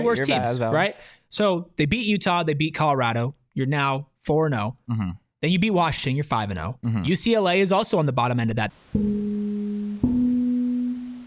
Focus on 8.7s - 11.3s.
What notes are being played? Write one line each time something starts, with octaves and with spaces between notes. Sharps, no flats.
G#3
B3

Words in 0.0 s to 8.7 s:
worst You're teams, right? So they beat Utah, they beat Colorado. You're now 4 0. Mhm. Then you beat Washington, you're 5 0. Mhm. UCLA is also on the bottom end of that.